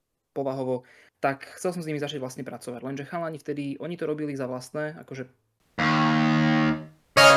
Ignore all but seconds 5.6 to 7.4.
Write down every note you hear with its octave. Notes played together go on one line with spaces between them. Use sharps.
D#2
C#3 G#4 C#5 D#5 F6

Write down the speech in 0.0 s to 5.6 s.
povahovo, tak chcel som s nimi začať vlastne pracovať. Lenže chalani vtedy, oni to robili za vlastné, akože